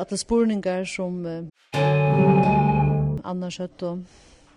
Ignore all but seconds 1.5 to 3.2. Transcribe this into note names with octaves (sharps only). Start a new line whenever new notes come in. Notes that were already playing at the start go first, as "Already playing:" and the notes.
F#2 D3 G#5
C3 F#3 G3
D2 G#3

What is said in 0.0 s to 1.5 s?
alle spurningar som uh,